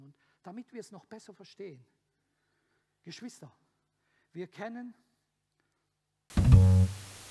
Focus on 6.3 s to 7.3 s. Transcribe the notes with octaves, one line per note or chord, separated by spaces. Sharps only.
F#2
B2
F#2